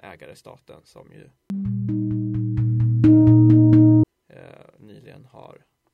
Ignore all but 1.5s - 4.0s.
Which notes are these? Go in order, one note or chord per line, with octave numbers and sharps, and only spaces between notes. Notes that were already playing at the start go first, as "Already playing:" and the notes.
Already playing: G3
A#2
D#4
A#2
A#2
A#2
A#2
D#4
A#2
D#4
D#4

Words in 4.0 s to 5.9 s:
eh, nyligen har